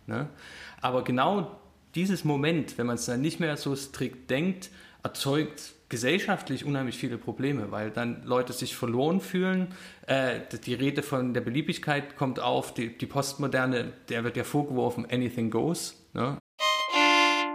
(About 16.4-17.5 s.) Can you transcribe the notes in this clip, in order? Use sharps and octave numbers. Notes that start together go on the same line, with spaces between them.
D#5 C6
D4 F4